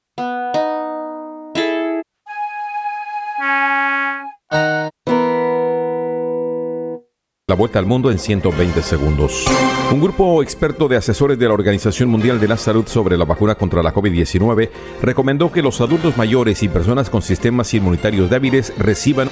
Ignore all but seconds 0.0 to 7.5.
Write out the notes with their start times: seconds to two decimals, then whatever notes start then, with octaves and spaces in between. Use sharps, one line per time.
0.18 B3
0.54 D#4
1.55 E4 G#4 A4
2.26 G#5
3.41 C#4
4.52 D#3 D#4 F#5 A#5
5.07 E3 B3 A#4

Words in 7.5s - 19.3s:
la vuelta al mundo en 120 segundos. Un grupo experto de asesores de la Organización Mundial de la Salud sobre la vacuna contra la COVID-19 recomendó que los adultos mayores y personas con sistemas inmunitarios débiles reciban